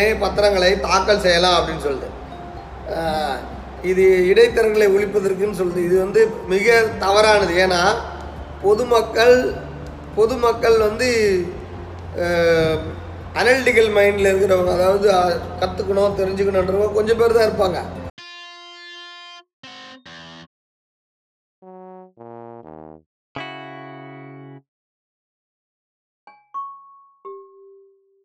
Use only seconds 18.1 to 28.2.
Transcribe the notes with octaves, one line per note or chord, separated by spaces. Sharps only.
F4
C4 F#5
E2
F#3
A#2
D#2
C#3 E4 F#4
G#5
C#6
G4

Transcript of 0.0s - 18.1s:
பத்திரங்களை தாக்கல் செய்யலாம் அப்படின்னு சொல்லுது. இது இடைத்தரங்களை ஒழிப்பதற்குன்னு சொல்லுது. இது வந்து மிக தவறானது. ஏன்னா பொதுமக்கள் பொதுமக்கள் வந்து அனலிட்டிக்கல் மைண்டில் இருக்கிறவங்க அதாவது கற்றுக்கணும் தெரிஞ்சுக்கணுன்றவங்க கொஞ்சம் பேர் தான் இருப்பாங்க.